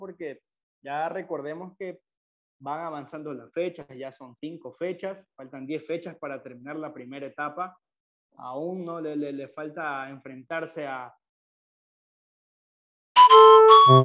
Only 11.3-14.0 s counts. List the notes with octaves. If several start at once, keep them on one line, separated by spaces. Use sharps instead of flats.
B5
A4 C6
C#6
C3